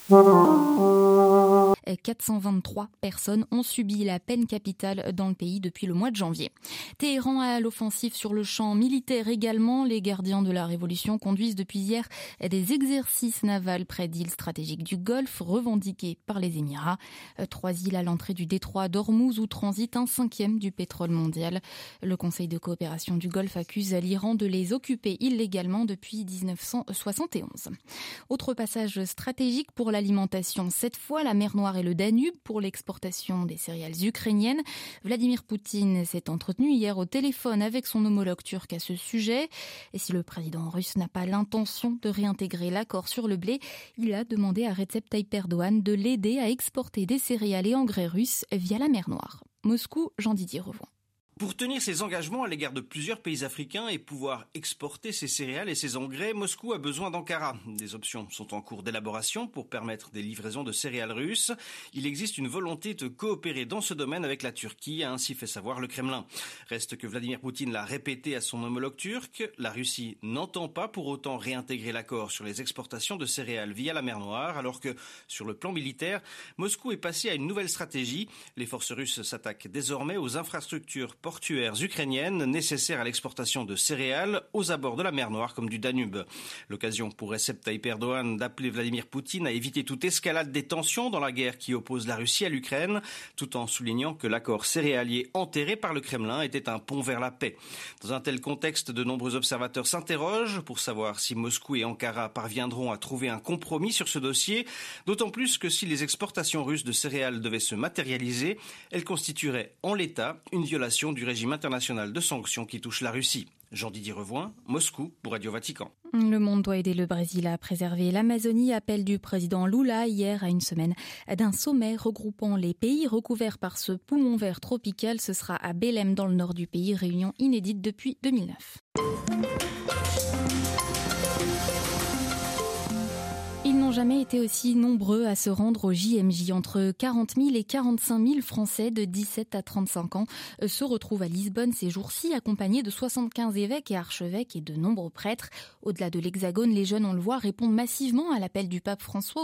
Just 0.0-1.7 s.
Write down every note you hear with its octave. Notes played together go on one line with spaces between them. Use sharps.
G3
G3
F3
D#4
D4
G3